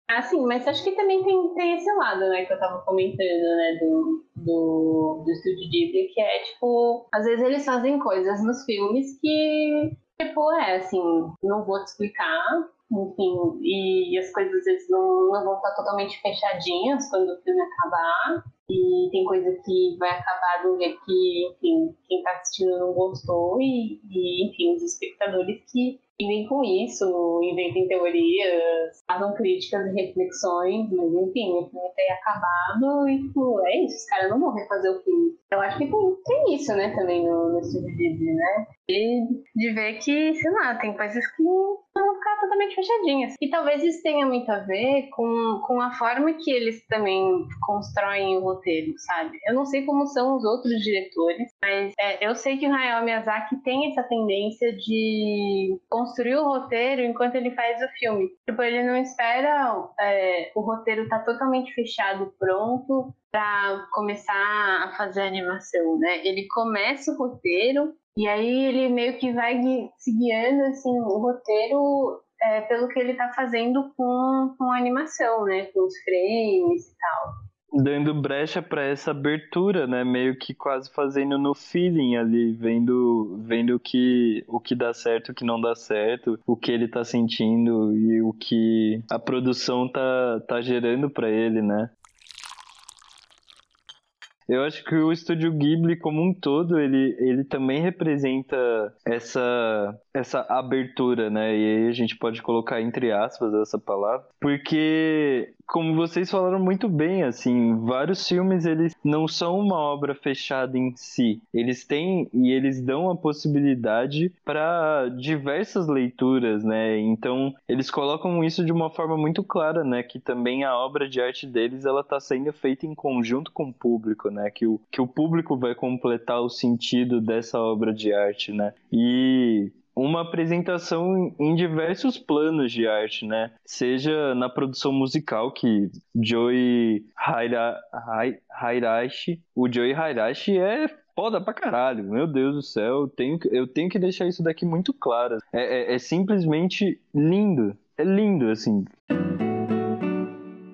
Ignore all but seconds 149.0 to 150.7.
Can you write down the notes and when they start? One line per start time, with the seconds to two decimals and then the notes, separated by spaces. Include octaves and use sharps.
149.10 F#2 E3 B3 D4
149.39 A2 A3 F#4
149.69 A2 A3 F#4
150.01 F#3 D4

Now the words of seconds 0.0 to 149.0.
Assim, mas acho que também tem, tem esse lado, né, que eu tava comentando, né, do, do, do Estúdio Ghibli, que é, tipo, às vezes eles fazem coisas nos filmes que, tipo, é, assim, não vou te explicar, enfim, e as coisas às vezes não, não vão estar totalmente fechadinhas quando o filme acabar, e tem coisa que vai acabar do jeito que, enfim, quem tá assistindo não gostou, e, e enfim, os espectadores que vivem com isso, inventem teorias, fazem críticas e reflexões, mas enfim, o filme tem acabado e tipo, é isso, os caras não vão refazer o filme. Eu acho que tem, tem isso, né, também no, no estúdio Ghibli, né? De ver que, sei lá, tem coisas que vão ficar totalmente fechadinhas. E talvez isso tenha muito a ver com, com a forma que eles também constroem o roteiro, sabe? Eu não sei como são os outros diretores, mas é, eu sei que o Hayao Miyazaki tem essa tendência de construir o roteiro enquanto ele faz o filme. Tipo, ele não espera é, o roteiro tá totalmente fechado, pronto, para começar a fazer a animação, né? Ele começa o roteiro e aí ele meio que vai se guiando assim o roteiro é, pelo que ele tá fazendo com, com a animação, né? Com os frames e tal dando brecha para essa abertura, né? Meio que quase fazendo no feeling ali, vendo vendo o que o que dá certo, o que não dá certo, o que ele tá sentindo e o que a produção tá tá gerando para ele, né? Eu acho que o estúdio Ghibli como um todo, ele, ele também representa essa, essa abertura, né? E aí a gente pode colocar entre aspas essa palavra, porque como vocês falaram muito bem, assim, vários filmes eles não são uma obra fechada em si. Eles têm e eles dão a possibilidade para diversas leituras, né? Então, eles colocam isso de uma forma muito clara, né, que também a obra de arte deles ela tá sendo feita em conjunto com o público, né? Que o, que o público vai completar o sentido dessa obra de arte, né? E uma apresentação em diversos planos de arte, né? Seja na produção musical, que Joey Haira, Hairashi, o Joey Hairashi é foda pra caralho, meu Deus do céu, eu tenho, eu tenho que deixar isso daqui muito claro. É, é, é simplesmente lindo, é lindo, assim.